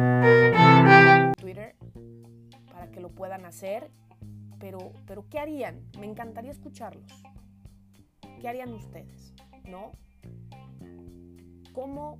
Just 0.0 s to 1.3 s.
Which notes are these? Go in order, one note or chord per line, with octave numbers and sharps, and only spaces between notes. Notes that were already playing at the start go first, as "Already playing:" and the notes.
Already playing: B2
A#4
C3 E3 A4
G4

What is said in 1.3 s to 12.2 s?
Twitter para que lo puedan hacer. Pero, ¿qué harían? Me encantaría escucharlos. ¿Qué harían ustedes? ¿No? ¿Cómo